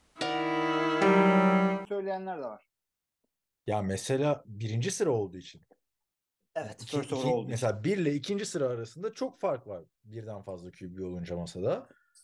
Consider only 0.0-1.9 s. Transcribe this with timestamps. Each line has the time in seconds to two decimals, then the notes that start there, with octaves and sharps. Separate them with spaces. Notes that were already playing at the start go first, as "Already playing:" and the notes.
0.21 D#3 E4 A#4 D5 F#5
1.02 F#3 G3 G4